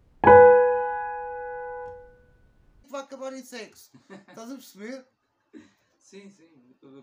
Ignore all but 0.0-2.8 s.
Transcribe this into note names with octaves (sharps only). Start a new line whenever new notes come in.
B4 G#5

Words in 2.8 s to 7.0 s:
que vai acabar em sexo. Estás a perceber? Sim, sim, estou a